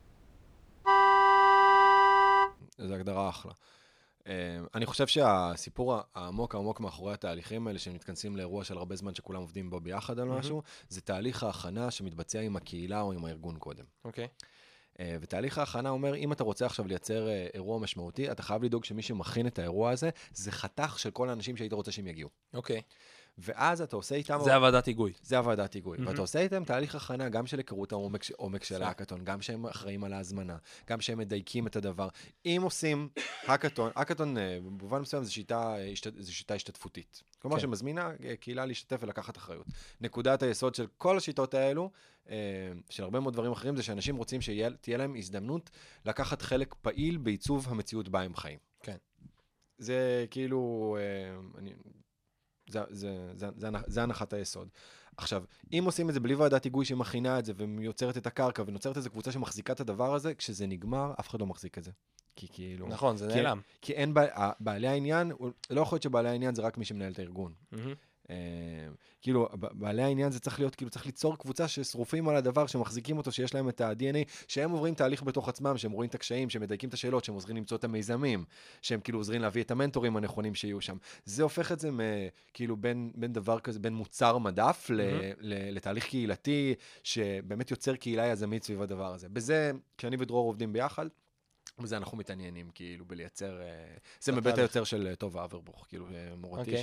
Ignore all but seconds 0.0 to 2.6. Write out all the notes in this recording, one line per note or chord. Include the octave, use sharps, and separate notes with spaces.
G4 B5